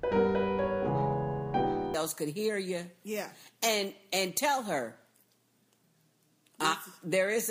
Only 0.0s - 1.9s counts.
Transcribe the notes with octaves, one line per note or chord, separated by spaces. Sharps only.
B4
G2 G3 B3 A#4
B4
C#5
E2 C#3 G#3 B3
A#2 G3 B3 D#4 G5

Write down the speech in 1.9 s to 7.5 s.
else could hear you, Yeah. and and tell her uh, there is.